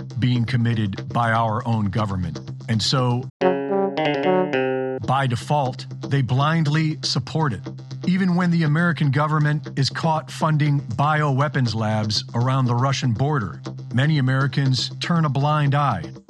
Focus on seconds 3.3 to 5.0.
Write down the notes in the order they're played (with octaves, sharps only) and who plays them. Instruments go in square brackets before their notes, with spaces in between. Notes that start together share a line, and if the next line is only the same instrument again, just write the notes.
[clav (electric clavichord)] C#3 [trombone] F#3
[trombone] G3
[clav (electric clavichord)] D#3
D3
C#3
[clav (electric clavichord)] D3 [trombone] F#3
[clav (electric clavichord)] C3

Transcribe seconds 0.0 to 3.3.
being committed by our own government. And so,